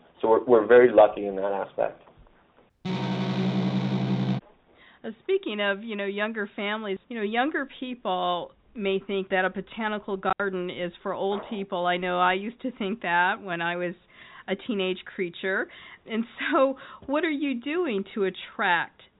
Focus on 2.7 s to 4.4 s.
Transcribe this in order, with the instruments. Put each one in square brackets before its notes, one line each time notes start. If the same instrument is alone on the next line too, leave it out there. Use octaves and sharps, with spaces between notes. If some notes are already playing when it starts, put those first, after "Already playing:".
[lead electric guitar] C2 F#3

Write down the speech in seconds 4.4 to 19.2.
Uh, speaking of, you know, younger families, you know, younger people may think that a botanical garden is for old people. I know I used to think that when I was a teenage creature. And so, what are you doing to attract